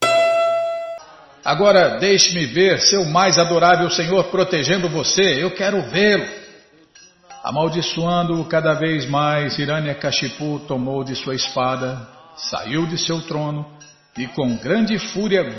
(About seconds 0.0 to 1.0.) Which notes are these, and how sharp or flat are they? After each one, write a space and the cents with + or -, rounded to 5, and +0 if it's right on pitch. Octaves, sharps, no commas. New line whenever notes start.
E5 +30